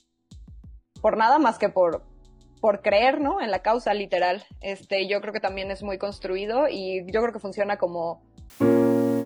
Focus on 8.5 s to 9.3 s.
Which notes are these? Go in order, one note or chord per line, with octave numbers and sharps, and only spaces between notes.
A#2 A#3 C#4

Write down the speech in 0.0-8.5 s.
por nada más que por, por creer, ¿no? En la causa literal. Este, yo creo que también es muy construido y yo creo que funciona como